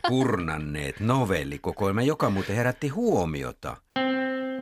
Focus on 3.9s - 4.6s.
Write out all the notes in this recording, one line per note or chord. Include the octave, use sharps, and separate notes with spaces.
C4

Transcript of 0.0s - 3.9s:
purnanneet novellikokoelma, joka muuten herätti huomiota.